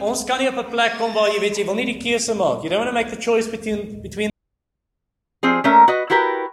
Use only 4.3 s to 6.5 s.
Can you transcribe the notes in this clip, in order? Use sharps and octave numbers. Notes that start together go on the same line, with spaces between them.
F3 C4 G#4
A3 A#3 C#4 A#4 E5
F#4 B4 D#5
E4 F#4 G4 A#4 B4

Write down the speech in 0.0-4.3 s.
ons kan nie op 'n plek kom waar jy weet jy wil nie die keuse maak. You don't want to make the choice between between